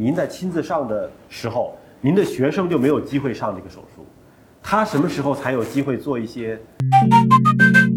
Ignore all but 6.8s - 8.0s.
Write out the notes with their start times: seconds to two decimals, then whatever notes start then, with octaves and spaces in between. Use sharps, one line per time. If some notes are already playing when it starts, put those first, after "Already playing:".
Already playing: C3
6.92 G5
7.02 F#3 A3
7.12 A#5
7.31 C3 C6
7.45 D#6
7.59 F#3 A3 G6
7.74 G6